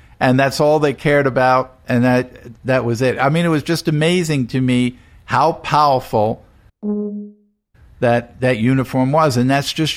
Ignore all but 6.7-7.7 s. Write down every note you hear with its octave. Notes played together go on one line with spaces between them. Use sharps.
G#3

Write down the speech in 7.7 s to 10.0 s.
that that uniform was, and that's just